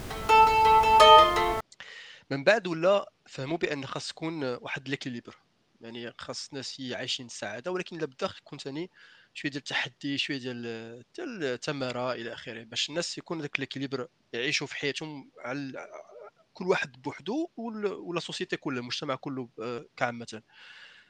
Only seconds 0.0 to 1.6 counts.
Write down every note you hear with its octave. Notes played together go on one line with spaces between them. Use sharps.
A3
A4
A4
A3
A4
A4 D#5
F4
A3